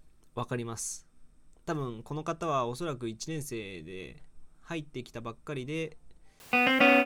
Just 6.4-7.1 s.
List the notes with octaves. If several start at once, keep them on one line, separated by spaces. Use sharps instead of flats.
B3
C4
B3 C#4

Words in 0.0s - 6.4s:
わかります。多分この方はおそらく1年生で 入ってきたばっかりで